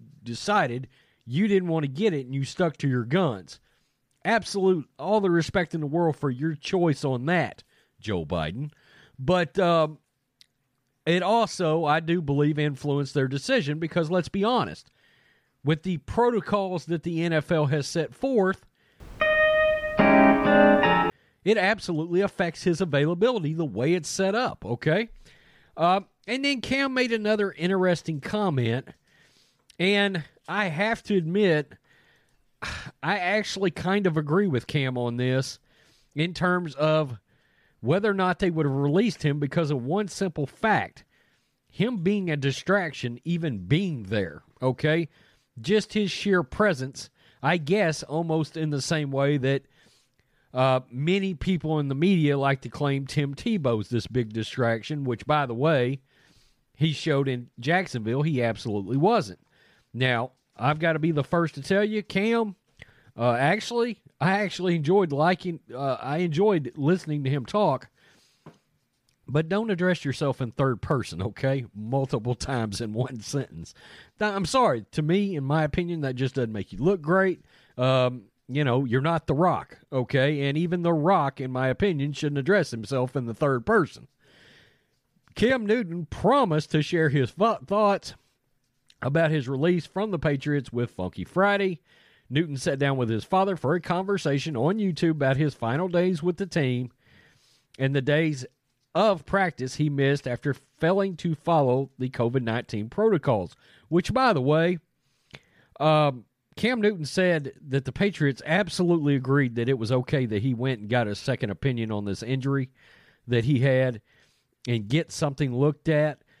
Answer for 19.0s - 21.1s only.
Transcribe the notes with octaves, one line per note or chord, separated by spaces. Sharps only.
D#5
G#3 C#4 D#4 E4 G4
G#3 C4 D4
F3 A4 G#5 A#5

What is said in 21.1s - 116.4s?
it absolutely affects his availability the way it's set up, okay? Uh, and then Cam made another interesting comment, and I have to admit, I actually kind of agree with Cam on this in terms of whether or not they would have released him because of one simple fact him being a distraction, even being there, okay? Just his sheer presence, I guess, almost in the same way that uh, many people in the media like to claim Tim Tebow's this big distraction, which, by the way, he showed in Jacksonville he absolutely wasn't. Now, I've got to be the first to tell you, Cam. Uh, actually, I actually enjoyed liking. Uh, I enjoyed listening to him talk but don't address yourself in third person, okay? Multiple times in one sentence. I'm sorry. To me, in my opinion, that just doesn't make you look great. Um, you know, you're not The Rock, okay? And even The Rock, in my opinion, shouldn't address himself in the third person. Cam Newton promised to share his thoughts about his release from the Patriots with Funky Friday. Newton sat down with his father for a conversation on YouTube about his final days with the team and the days of practice he missed after failing to follow the COVID 19 protocols, which, by the way, um, Cam Newton said that the Patriots absolutely agreed that it was okay that he went and got a second opinion on this injury that he had and get something looked at.